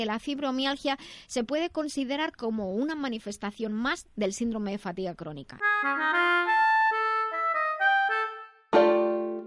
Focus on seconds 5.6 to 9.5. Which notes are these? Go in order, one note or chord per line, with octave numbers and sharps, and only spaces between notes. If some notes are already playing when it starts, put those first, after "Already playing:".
G#4
C#4
D#4
F4
A5
A4
E5
D#5
G5
A4
A3 F4 G4 D5